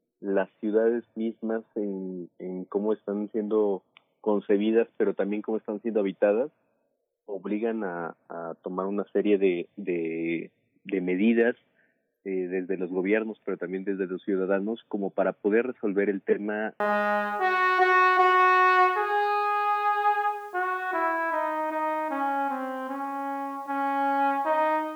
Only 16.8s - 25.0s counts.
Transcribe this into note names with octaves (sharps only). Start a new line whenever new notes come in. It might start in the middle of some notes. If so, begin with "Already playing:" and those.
Already playing: G#3
F#4
F#4
F#4
G#4
F#4
E4
D#4
D#4
C#4
C4
C#4
C#4
D#4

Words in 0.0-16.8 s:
las ciudades mismas en, en cómo están siendo concebidas, pero también cómo están siendo habitadas, obligan a, a tomar una serie de, de, de medidas eh, desde los gobiernos, pero también desde los ciudadanos, como para poder resolver el tema